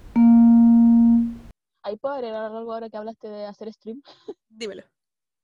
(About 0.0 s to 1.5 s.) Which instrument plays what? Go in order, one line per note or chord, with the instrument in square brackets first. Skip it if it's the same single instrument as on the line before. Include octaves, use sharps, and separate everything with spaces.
[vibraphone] A#3